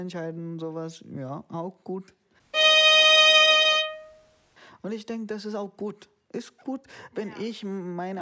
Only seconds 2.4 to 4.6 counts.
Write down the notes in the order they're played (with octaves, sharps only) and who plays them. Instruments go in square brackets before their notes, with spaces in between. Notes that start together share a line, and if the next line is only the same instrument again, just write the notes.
[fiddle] D#5 D#6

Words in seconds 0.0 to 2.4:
entscheiden und sowas, ja, auch gut.